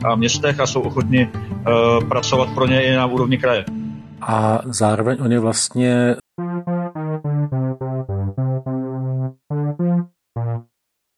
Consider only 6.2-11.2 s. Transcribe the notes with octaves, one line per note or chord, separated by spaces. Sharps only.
F3
F3
D#3
D3
C3
C3
G2
C3
C3
D3
F3
A#2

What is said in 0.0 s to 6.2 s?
a městech a jsou ochotni pracovat pro ně i na úrovni kraje a zároveň on je vlastně